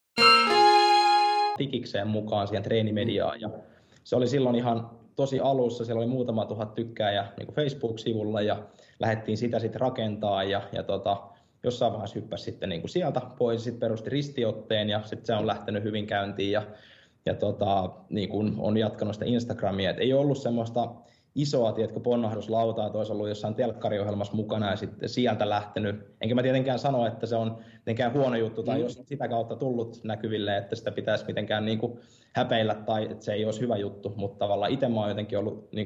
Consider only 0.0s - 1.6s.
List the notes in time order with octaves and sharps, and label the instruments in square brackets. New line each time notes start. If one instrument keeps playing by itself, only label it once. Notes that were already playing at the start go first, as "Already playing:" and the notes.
[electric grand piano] A#3 C5 E6 [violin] F6
[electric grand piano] F4 G#4 [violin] G#5